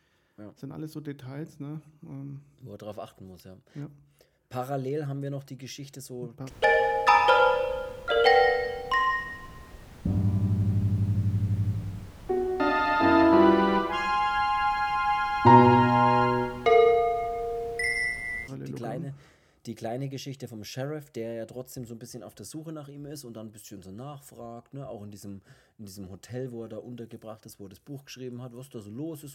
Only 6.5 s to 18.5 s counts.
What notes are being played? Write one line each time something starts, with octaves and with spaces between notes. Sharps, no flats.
A#4 C5 D#5 G#5 A6
G#5 A#5 B5 D#6 E6 A6
B4 C5 D5 A5 B5 F6
A#4 D5 F5 F6
B4 F#5 G5 A#6
C6 A#6
A1 G2 F#3
F#4
D4 D#5 F5 A5
F#2 E4
G3 F4 F#4 B4
G#5 C6 F6
B2 A#5
A4 A#4 F5
B6 C7